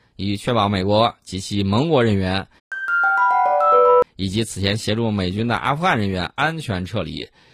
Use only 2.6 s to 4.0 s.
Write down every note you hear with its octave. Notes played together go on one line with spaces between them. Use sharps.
G6
F6
G5
B5
F#5
D5
E6
B4
B5